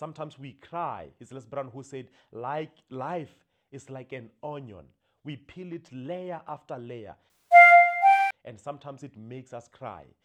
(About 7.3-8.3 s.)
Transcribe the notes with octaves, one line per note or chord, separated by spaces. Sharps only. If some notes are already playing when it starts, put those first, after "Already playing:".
F5
G5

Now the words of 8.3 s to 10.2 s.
and sometimes it makes us cry.